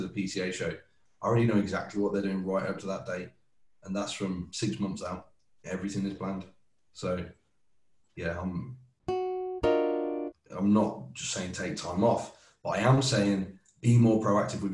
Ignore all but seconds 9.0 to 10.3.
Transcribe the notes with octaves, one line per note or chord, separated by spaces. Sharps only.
F#4
D4 F4 F#4 A#4 C#5 D#5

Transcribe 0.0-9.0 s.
the PCA show. I already know exactly what they're doing right up to that date. And that's from six months out. Everything is planned. So yeah, I'm